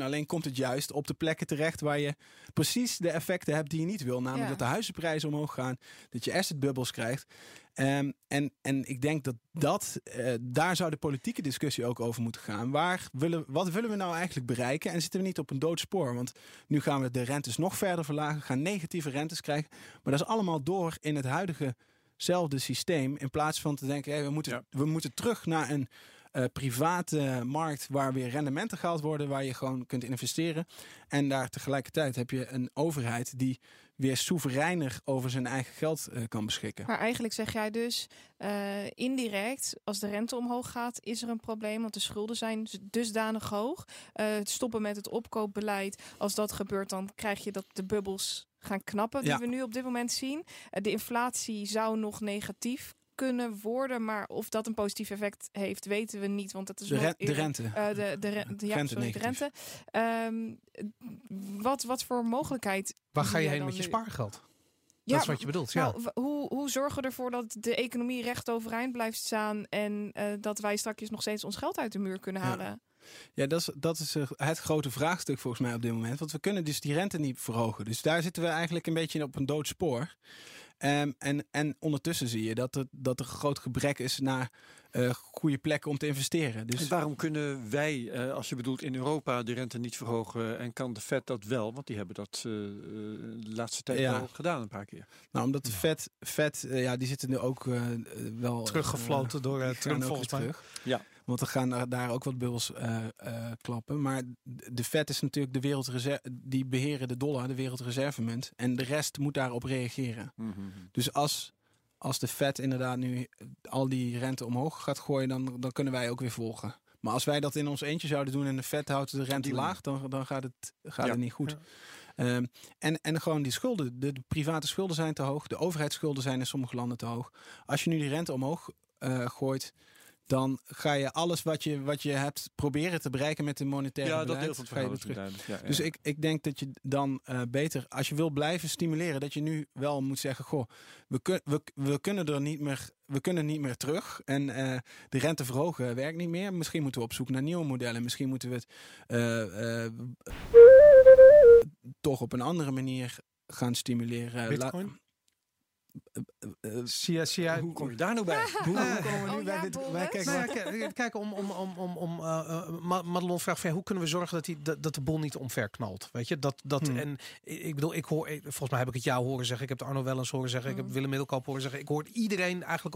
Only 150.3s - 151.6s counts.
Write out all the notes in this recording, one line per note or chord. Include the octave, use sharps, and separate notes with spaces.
A#4
C5
D5
C5
C5
C5
D5
A#4